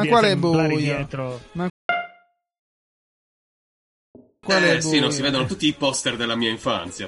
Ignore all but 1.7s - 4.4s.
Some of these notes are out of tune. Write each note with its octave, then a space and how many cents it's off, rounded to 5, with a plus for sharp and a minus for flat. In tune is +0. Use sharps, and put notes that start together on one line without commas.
F5 +5